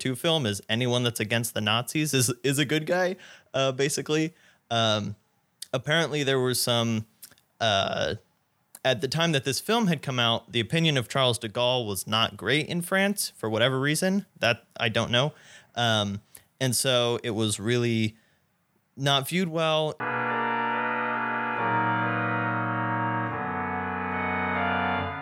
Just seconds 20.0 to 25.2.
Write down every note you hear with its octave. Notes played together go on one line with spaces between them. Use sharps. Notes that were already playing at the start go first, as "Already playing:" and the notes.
Already playing: B2 A#3 D4 G#4 B4
A#4 D5
B4 D#5
G#4 B4
A#2 F#3 A#3 D#4 A#4 D5
B4 D#5
F#2 D3 F#3 B3
D#5 F#5
D5 F5